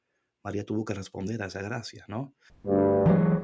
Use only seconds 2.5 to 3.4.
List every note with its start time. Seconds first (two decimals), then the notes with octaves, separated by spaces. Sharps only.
2.66 D2 G2
3.06 E3 F#3 G#3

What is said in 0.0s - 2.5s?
María tuvo que responder a esa gracia, ¿no?